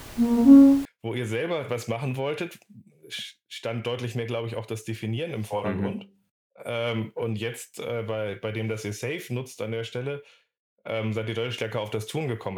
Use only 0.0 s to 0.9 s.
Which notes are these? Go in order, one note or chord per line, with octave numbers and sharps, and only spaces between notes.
A#3
C#4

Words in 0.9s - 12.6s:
wo ihr selber was machen wolltet, stand deutlich mehr, glaube ich, auch das Definieren im Vordergrund. Mhm. Ähm, und jetzt äh, bei, bei dem, dass ihr Safe nutzt an der Stelle, ähm, seid ihr deutlich stärker auf das Tun gekommen.